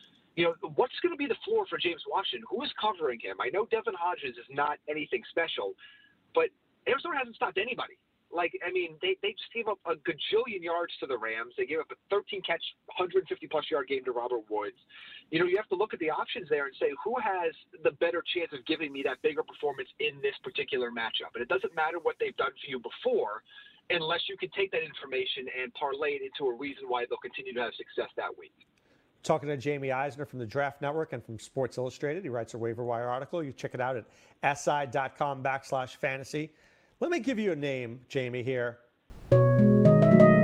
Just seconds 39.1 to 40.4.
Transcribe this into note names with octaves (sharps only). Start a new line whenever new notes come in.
B2 C#5
G#3
D#3 D#5
E5
F#3 A3
D#5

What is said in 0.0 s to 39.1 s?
You know, what's going to be the floor for James Washington? Who is covering him? I know Devlin Hodges is not anything special, but Arizona hasn't stopped anybody like I mean, they they just gave up a gajillion yards to the Rams. They gave up a 13 catch, 150 plus yard game to Robert Woods. You know, you have to look at the options there and say who has the better chance of giving me that bigger performance in this particular matchup. And it doesn't matter what they've done for you before, unless you can take that information and parlay it into a reason why they'll continue to have success that week. Talking to Jamie Eisner from the Draft Network and from Sports Illustrated. He writes a waiver wire article. You check it out at si.com backslash fantasy. Let me give you a name, Jamie, here.